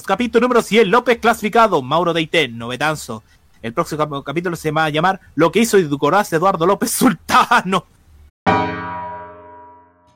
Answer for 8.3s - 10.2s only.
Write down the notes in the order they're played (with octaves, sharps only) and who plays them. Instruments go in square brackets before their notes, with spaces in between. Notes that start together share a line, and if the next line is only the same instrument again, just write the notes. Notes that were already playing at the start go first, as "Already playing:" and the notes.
[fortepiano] F2 G#2 D#5 F#5 G5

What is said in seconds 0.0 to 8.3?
Capítulo número 100, López clasificado, Mauro Deité, novetanzo. El próximo cap- capítulo se va a llamar Lo que hizo Educoraz Eduardo López Sultano.